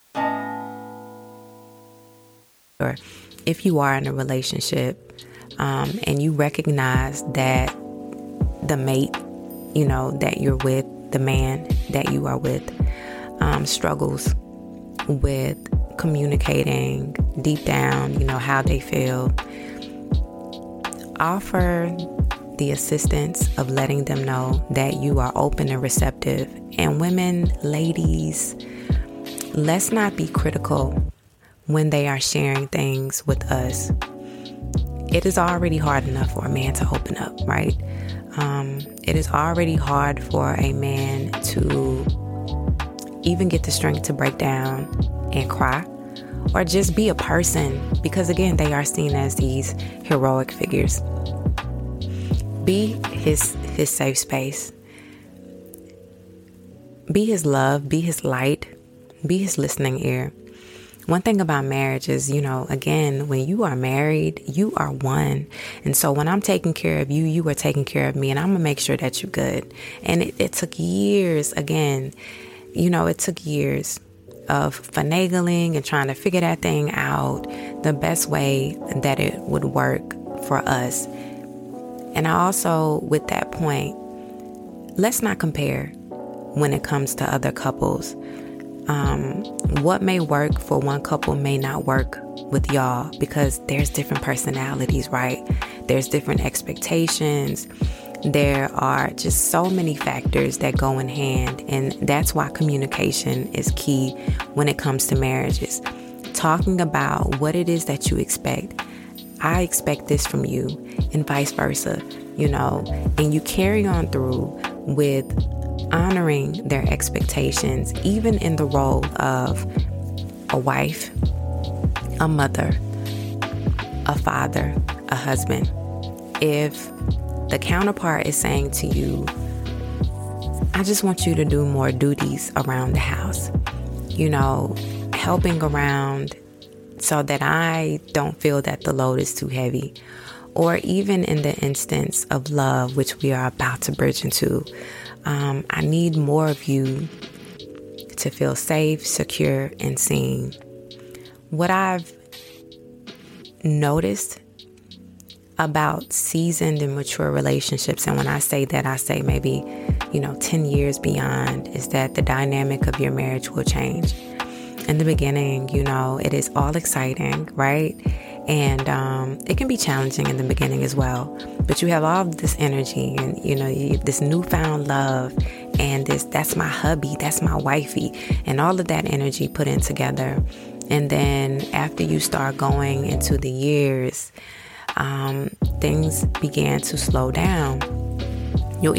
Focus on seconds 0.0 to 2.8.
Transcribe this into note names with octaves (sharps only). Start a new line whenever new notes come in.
A2 B3 C#4 D#5 A5